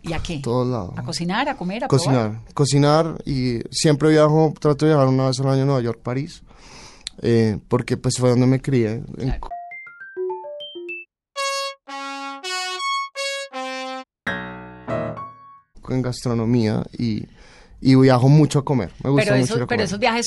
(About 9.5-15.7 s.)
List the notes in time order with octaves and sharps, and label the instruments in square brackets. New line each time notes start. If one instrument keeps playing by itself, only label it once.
[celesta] F5
C7
F6
G6
F#4
A5
D5
G7
F4
E7
[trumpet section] C#5
C#4
F#4
C#6
C#5
C4
[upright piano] B1 G6 G#6 A#6
E1 A#2 D#3 C#5 D#5 E5
C#6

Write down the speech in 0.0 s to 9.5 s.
¿Y a qué? A todos lados. ¿A cocinar, a comer, a probar? Cocinar, cocinar y siempre viajo, trato de viajar una vez al año a Nueva York, París, eh, porque pues fue donde me crié, en,